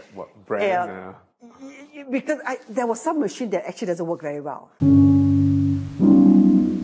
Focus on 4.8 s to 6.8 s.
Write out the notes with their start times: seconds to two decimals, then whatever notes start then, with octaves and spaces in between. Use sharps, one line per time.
4.81 G2 D3 C#4
5.99 F#3 G3 B3 C#4 D#4 F4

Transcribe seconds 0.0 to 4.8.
what brand? Yeah. Uh, because I, there was some machine that actually doesn't work very well.